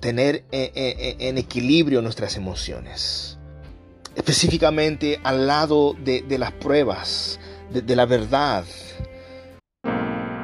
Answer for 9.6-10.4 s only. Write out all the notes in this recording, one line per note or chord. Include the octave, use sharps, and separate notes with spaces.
B1 G#2 A#3 C4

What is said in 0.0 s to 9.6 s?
tener eh, eh, eh, en equilibrio nuestras emociones. Específicamente al lado de, las pruebas, de, la verdad.